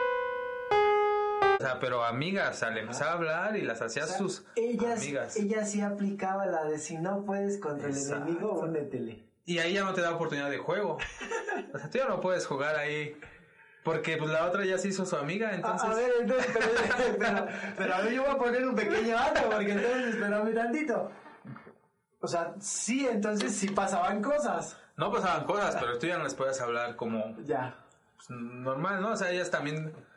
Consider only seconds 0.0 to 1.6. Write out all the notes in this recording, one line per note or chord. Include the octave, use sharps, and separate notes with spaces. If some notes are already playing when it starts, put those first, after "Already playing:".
Already playing: B4 C5
G#4
G4